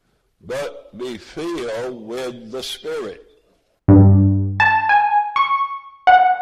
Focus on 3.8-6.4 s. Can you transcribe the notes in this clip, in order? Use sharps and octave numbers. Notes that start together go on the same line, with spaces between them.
G2
A5
G#5
C#6
F#5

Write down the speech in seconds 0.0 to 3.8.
But be filled with the Spirit.